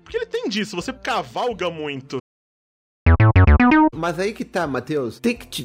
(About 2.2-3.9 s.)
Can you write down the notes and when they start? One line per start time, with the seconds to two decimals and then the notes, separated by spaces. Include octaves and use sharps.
3.06 E2
3.20 A2
3.36 F#2
3.47 D2
3.60 B3
3.71 D#4